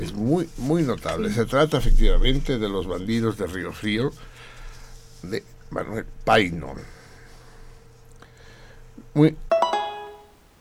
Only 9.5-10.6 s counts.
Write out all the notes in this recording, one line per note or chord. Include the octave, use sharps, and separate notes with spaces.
E5
B5
G#4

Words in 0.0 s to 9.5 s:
Es muy, muy notable. Se trata efectivamente de los bandidos de Río Frío, de Manuel Painon. Muy,